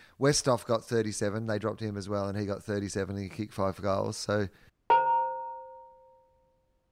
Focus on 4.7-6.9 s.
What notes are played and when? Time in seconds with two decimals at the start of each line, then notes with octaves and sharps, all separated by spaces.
4.90 C5 A#5